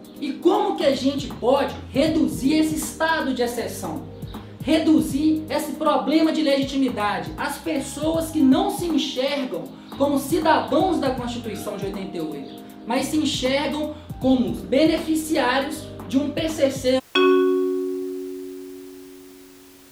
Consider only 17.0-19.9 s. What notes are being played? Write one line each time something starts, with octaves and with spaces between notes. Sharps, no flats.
C#4 F#4